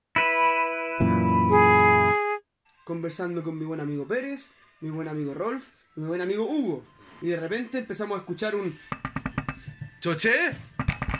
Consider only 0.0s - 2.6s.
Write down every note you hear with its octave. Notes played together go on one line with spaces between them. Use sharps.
E4 B4
F#2 A#2 E3
G#4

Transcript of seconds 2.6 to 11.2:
conversando con mi buen amigo Pérez, mi buen amigo Rolf mi buen amigo Hugo. Y de repente empezamos a escuchar un... ¿Choche?